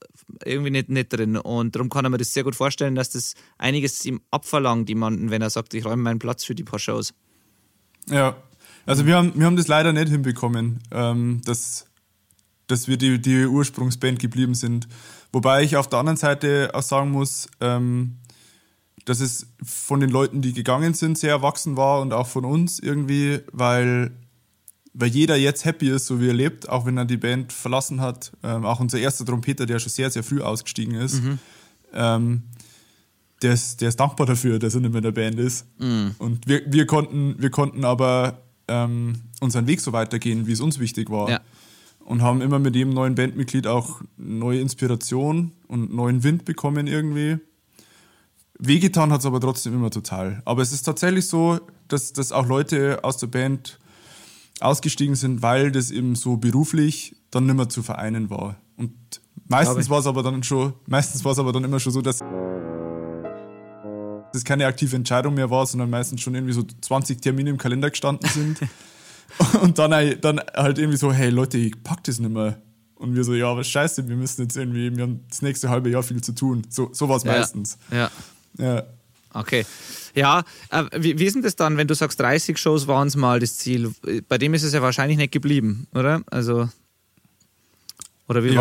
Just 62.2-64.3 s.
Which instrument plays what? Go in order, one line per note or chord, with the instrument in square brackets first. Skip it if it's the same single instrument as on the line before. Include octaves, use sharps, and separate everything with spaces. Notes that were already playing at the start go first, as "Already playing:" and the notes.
Already playing: [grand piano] A#2 F#3 C#4 G#4
[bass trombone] F#2
E2
[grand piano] G#3 D#4 A#4 E5
[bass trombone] G#2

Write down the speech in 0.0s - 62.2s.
irgendwie nicht, nicht drin. Und darum kann ich mir das sehr gut vorstellen, dass das einiges ihm abverlangt, jemanden, wenn er sagt, ich räume meinen Platz für die paar Shows. Ja, also wir haben, wir haben das leider nicht hinbekommen, ähm, dass, dass wir die, die Ursprungsband geblieben sind. Wobei ich auf der anderen Seite auch sagen muss, ähm, dass es von den Leuten, die gegangen sind, sehr erwachsen war und auch von uns irgendwie, weil, weil jeder jetzt happy ist, so wie er lebt, auch wenn er die Band verlassen hat. Ähm, auch unser erster Trompeter, der schon sehr, sehr früh ausgestiegen ist. Ähm, der ist, der ist dankbar dafür, dass er nicht mehr in der Band ist. Mhm. Und wir, wir, konnten, wir konnten aber ähm, unseren Weg so weitergehen, wie es uns wichtig war. Ja. Und haben immer mit jedem neuen Bandmitglied auch neue Inspiration und neuen Wind bekommen irgendwie. Wehgetan hat es aber trotzdem immer total. Aber es ist tatsächlich so, dass, dass auch Leute aus der Band ausgestiegen sind, weil das eben so beruflich dann nicht mehr zu vereinen war. Und meistens war es aber dann schon, meistens war es aber dann immer schon so, dass